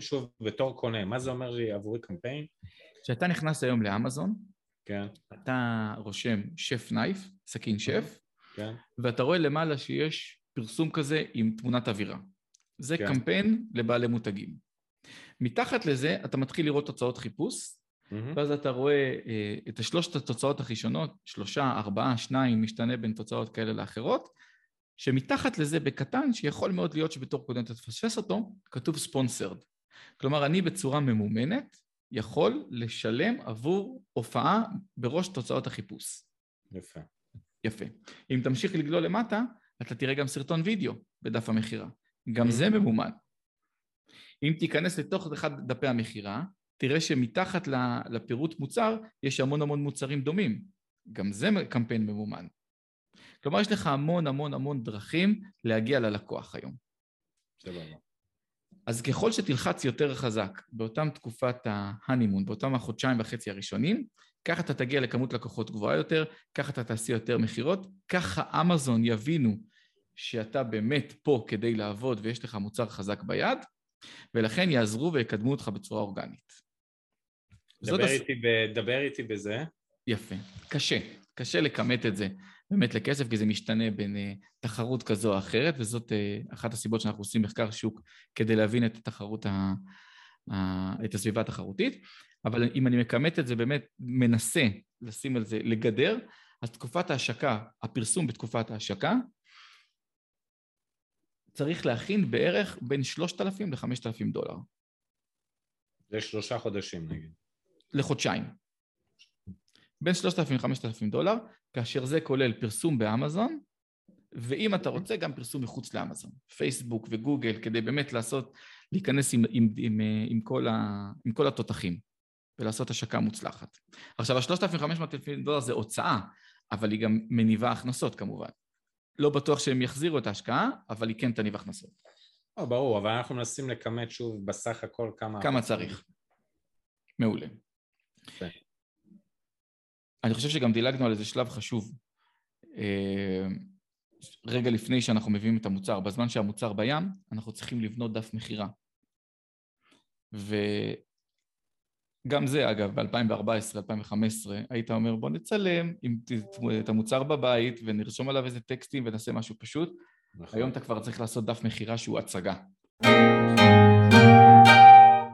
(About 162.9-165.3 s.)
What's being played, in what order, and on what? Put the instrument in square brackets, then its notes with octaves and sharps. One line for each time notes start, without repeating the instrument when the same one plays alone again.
[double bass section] A#2 A#3 [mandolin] C4 D#4 G#4 D#5
[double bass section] G#2 G#3 [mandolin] C4 D#4 G#4 D#5
[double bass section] A#2 A#3 [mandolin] G4 A#4 D#5 G5
[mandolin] G4 A#4 D#5 G5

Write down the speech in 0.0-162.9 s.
שוב, בתור קונה, מה זה אומר לי עבורי קמפיין? כשאתה נכנס היום לאמזון, כן. אתה רושם שף נייף, סכין שף, כן. ואתה רואה למעלה שיש פרסום כזה עם תמונת אווירה. זה כן. קמפיין לבעלי מותגים. מתחת לזה אתה מתחיל לראות תוצאות חיפוש, מהמם. ואז אתה רואה אה, את השלושת התוצאות הראשונות, שלושה, ארבעה, שניים, משתנה בין תוצאות כאלה לאחרות, שמתחת לזה בקטן, שיכול מאוד להיות שבתור קודם אתה תפספס אותו, כתוב ספונסרד. כלומר, אני בצורה ממומנת יכול לשלם עבור הופעה בראש תוצאות החיפוש. יפה. יפה. אם תמשיך לגלול למטה, אתה תראה גם סרטון וידאו בדף המכירה. גם. זה ממומן. אם תיכנס לתוך אחד דפי המכירה, תראה שמתחת לפירוט מוצר יש המון המון מוצרים דומים. גם זה קמפיין ממומן. כלומר, יש לך המון המון המון דרכים להגיע ללקוח היום. סבבה. אז ככל שתלחץ יותר חזק באותם תקופת ההנימון, באותם החודשיים וחצי הראשונים, ככה אתה תגיע לכמות לקוחות גבוהה יותר, ככה אתה תעשי יותר מכירות, ככה אמזון יבינו שאתה באמת פה כדי לעבוד ויש לך מוצר חזק ביד, ולכן יעזרו ויקדמו אותך בצורה אורגנית. דבר הס- איתי ב- דבר איתי בזה. יפה. קשה, קשה לכמת את זה באמת לכסף, כי זה משתנה בין uh, תחרות כזו או אחרת, וזאת uh, אחת הסיבות שאנחנו עושים מחקר שוק כדי להבין את התחרות, ה, ה, את הסביבה התחרותית. אבל אם אני מכמת את זה, באמת מנסה לשים על זה, לגדר, אז תקופת ההשקה, הפרסום בתקופת ההשקה, צריך להכין בערך בין 3,000 ל-5,000 דולר, זה שלושה חודשים נגיד. לחודשיים. בין 3,000 ל-5,000 דולר, כאשר זה כולל פרסום באמזון, ואם אתה רוצה, גם פרסום מחוץ לאמזון, פייסבוק וגוגל, כדי באמת לעשות, להיכנס עם, עם, עם, עם, כל, ה, עם כל התותחים, ולעשות השקה מוצלחת. עכשיו, ה-3,500 דולר זה הוצאה, אבל היא גם מניבה הכנסות כמובן. לא בטוח שהם יחזירו את ההשקעה, אבל היא כן תניב הכנסות. לא, ברור, אבל אנחנו מנסים לכמת שוב בסך הכל כמה... כמה צריך. מעולה. יפה. אני חושב שגם דילגנו על איזה שלב חשוב. אה, רגע לפני שאנחנו מביאים את המוצר, בזמן שהמוצר בים, אנחנו צריכים לבנות דף מכירה. וגם זה, אגב, ב-2014-2015, היית אומר, בוא נצלם עם את המוצר בבית ונרשום עליו איזה טקסטים ונעשה משהו פשוט. נכון. היום אתה כבר צריך לעשות דף מכירה שהוא הצגה.